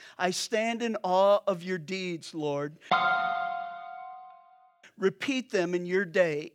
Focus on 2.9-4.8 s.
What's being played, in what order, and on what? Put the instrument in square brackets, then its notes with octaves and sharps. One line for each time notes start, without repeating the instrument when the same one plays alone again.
[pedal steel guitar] F5 F#5 C6 D#6 F6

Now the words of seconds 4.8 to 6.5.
Repeat them in your day.